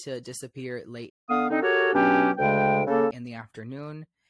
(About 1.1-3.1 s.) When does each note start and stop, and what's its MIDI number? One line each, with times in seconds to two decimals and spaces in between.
1.28 1.45 50
1.28 1.45 59
1.28 1.45 77
1.28 1.45 87
1.49 1.61 50
1.49 1.61 60
1.49 1.61 63
1.62 1.93 66
1.62 1.93 67
1.62 1.93 69
1.62 1.93 70
1.62 1.93 73
1.93 2.31 47
1.93 2.31 54
1.93 2.31 61
1.93 2.31 62
1.93 2.31 67
2.38 2.81 38
2.38 2.81 49
2.38 2.81 56
2.38 2.81 79
2.86 3.06 49
2.86 3.06 58
2.86 3.06 69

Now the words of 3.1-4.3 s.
in the afternoon